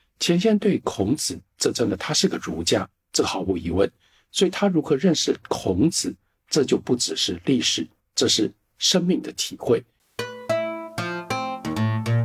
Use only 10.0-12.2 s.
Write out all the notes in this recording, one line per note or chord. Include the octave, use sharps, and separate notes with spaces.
B4
E4
F3
C4
D#2
A2
A#2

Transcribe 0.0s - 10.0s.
钱先对孔子，这真的他是个儒家，这毫无疑问。所以他如何认识孔子，这就不只是历史，这是生命的体会。